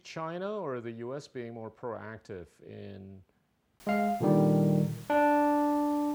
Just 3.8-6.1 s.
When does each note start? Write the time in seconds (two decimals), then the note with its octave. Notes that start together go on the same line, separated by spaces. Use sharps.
3.87 G#3 F5
4.20 A#2 D3 D#3 G3
5.10 D4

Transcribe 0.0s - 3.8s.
China or the US being more proactive in